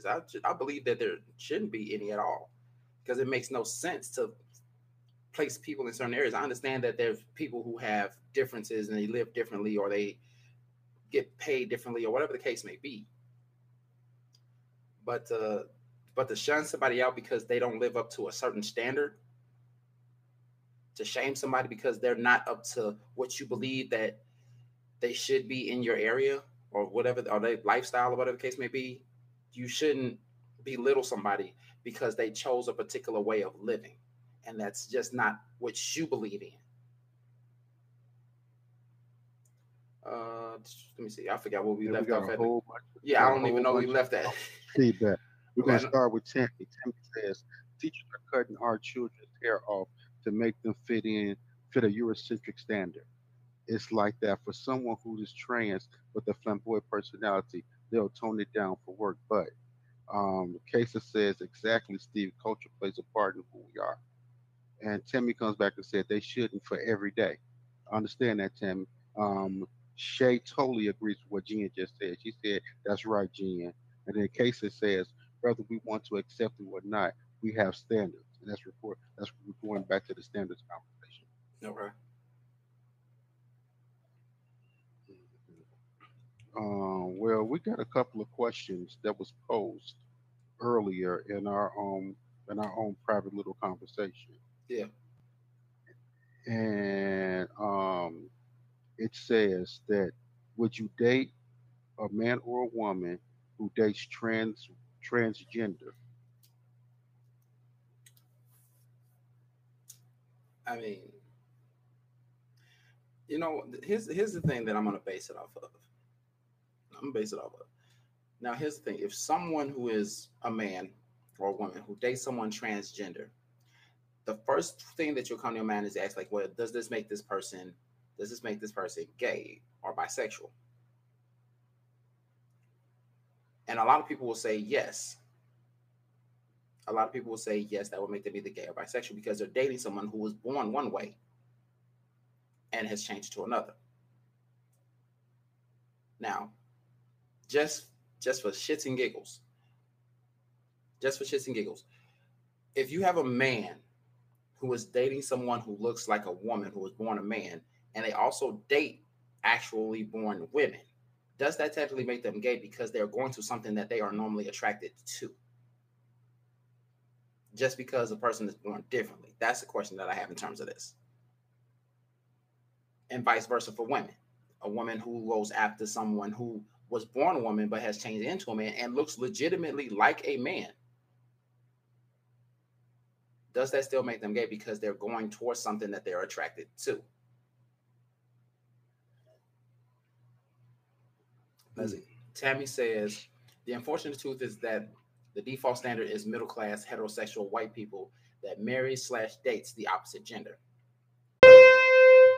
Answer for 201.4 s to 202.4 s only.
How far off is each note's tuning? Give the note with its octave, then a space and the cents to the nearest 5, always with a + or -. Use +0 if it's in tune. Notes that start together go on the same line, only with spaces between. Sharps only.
C5 -25